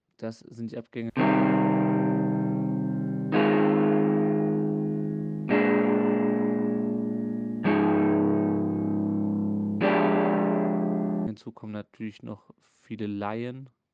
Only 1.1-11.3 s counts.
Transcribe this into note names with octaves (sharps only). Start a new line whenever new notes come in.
C3 D#3 G3 C4
D#3 G#3 C4 F4
A#2 G#3 D4
G#2 F3 G#3 D#4
F3 G#3 D4 G4 D5